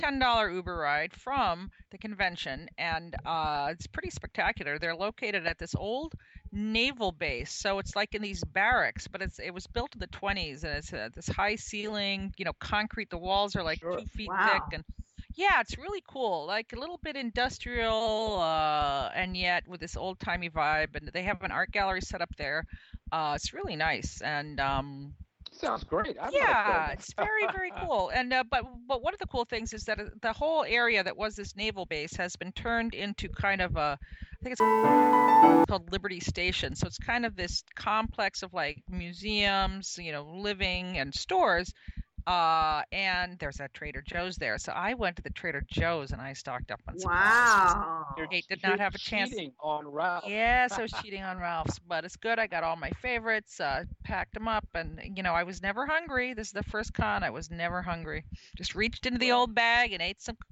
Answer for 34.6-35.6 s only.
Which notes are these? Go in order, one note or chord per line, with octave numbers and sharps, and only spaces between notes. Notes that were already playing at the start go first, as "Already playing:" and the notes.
Already playing: A3 B5
D3 B3 D4
B5
A5
E3 B3 D4 F#5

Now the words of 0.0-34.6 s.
ten dollar Uber ride from the convention, and uh, it's pretty spectacular. They're located at this old naval base. So it's like in these barracks, but it's it was built in the 20s and it's uh, this high ceiling, you know, concrete. The walls are like sure. two feet wow. thick and yeah, it's really cool. Like a little bit industrial, uh, and yet with this old timey vibe. And they have an art gallery set up there. Uh, it's really nice. And um, sounds great. I'm yeah, it's very very cool. And uh, but but one of the cool things is that uh, the whole area that was this naval base has been turned into kind of a I think it's